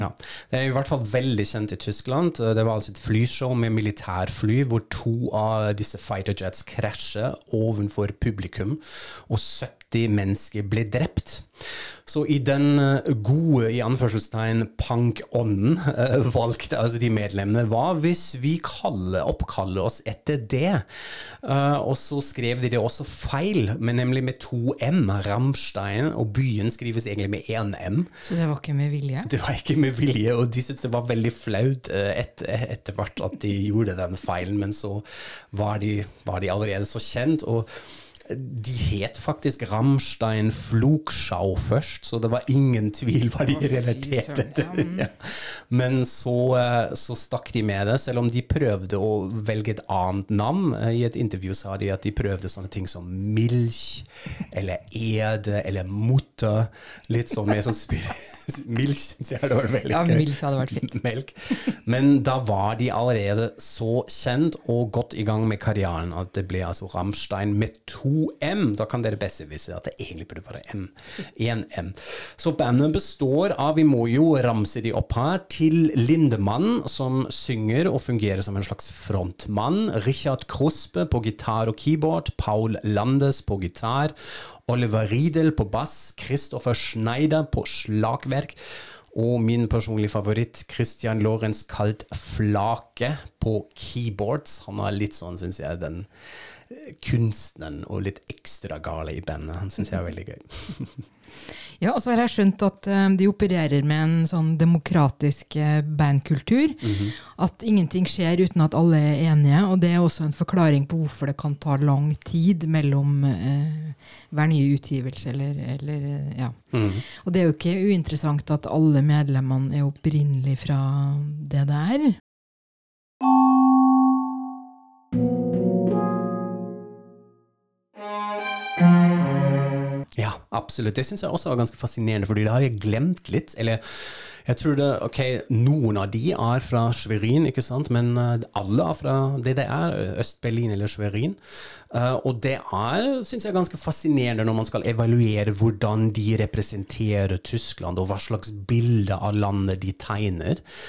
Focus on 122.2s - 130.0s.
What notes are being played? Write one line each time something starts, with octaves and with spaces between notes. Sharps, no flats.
C4 F#5 G5 A5 C#6
A#2 F3 A#3 B3
F#3 A#3
F4 G#4
G#3
G5
F3
C#3